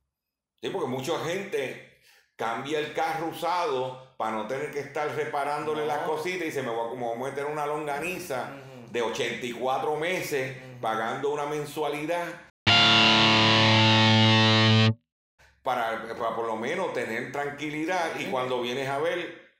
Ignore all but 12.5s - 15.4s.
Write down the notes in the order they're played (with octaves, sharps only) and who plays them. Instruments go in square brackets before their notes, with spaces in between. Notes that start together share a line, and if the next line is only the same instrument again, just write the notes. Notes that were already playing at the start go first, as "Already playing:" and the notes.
[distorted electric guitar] A2 F5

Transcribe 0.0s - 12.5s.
Sí, porque mucha gente cambia el carro usado para no tener que estar reparándole las cositas y se me va como a meter una longaniza de 84 meses pagando una mensualidad